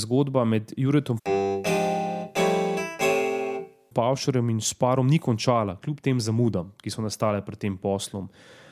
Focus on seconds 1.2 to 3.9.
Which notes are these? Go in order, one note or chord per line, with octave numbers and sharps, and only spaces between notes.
G2
G#2 F3 D4 G4 D#5 G5
F3 G3 A3 D#4 E4 C#5
E4
A2 C3 C5 C#5 E5 D#6